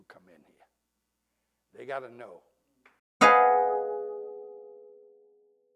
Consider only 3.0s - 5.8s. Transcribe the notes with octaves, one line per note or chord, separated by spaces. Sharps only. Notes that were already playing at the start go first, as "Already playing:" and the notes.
G#4 B4 D#5 F5 F#5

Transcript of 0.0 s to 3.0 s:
come in here. They got to know